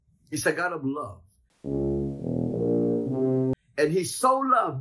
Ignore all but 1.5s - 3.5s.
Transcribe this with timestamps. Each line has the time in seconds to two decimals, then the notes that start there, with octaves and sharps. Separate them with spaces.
1.64 C#2
2.18 E1
2.49 A#1
3.06 C3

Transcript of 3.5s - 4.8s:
And He so loved,